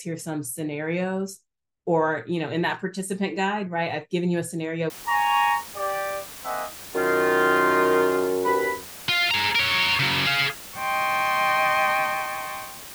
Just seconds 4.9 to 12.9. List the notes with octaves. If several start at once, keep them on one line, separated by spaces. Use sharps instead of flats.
G#5 A#5 C#6
G4 D5
A#3 C4 D#5 E5 F#5 G#5
F#2 D#3 F4
D#2 B4 B5
F4
G#4 A#5
A#4 C#5
C#3 F#3
G#4 F5
D#5 G5 A5 C6 C#6